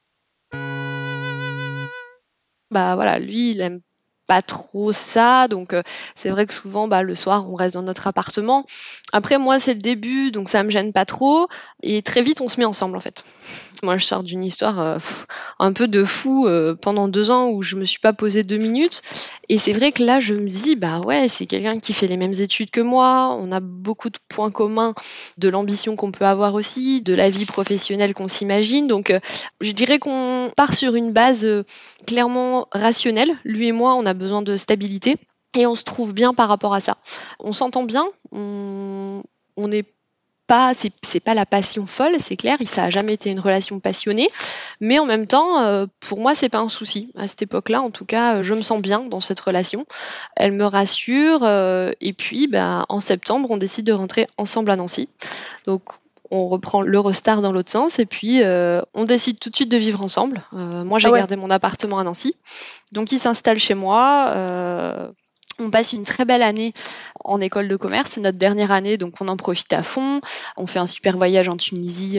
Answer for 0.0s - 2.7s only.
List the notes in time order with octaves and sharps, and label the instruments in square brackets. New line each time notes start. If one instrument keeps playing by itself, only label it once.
[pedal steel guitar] C#3 [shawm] B4